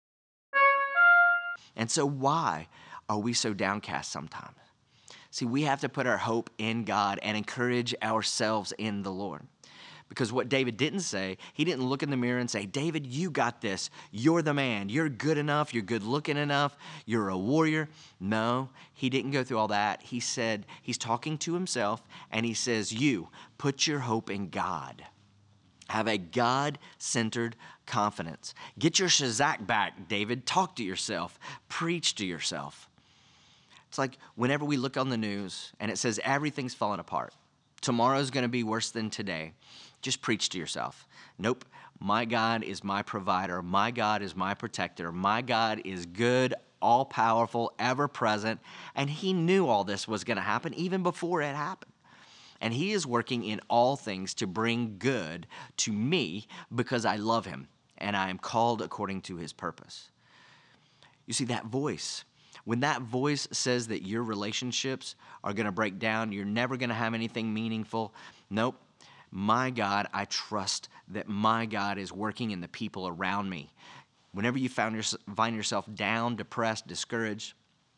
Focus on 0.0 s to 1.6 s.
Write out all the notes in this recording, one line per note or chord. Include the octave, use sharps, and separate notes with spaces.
C#5
F5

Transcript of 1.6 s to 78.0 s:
And so, why are we so downcast sometimes? See, we have to put our hope in God and encourage ourselves in the Lord. Because what David didn't say, he didn't look in the mirror and say, David, you got this. You're the man. You're good enough. You're good looking enough. You're a warrior. No, he didn't go through all that. He said, he's talking to himself and he says, You put your hope in God. Have a God centered confidence. Get your Shazak back, David. Talk to yourself. Preach to yourself. It's like whenever we look on the news and it says everything's falling apart, tomorrow's going to be worse than today, just preach to yourself. Nope, my God is my provider. My God is my protector. My God is good, all powerful, ever present. And He knew all this was going to happen even before it happened. And He is working in all things to bring good to me because I love Him and I am called according to His purpose. You see, that voice when that voice says that your relationships are going to break down, you're never going to have anything meaningful, nope. My God, I trust that my God is working in the people around me. Whenever you your, find yourself down, depressed, discouraged,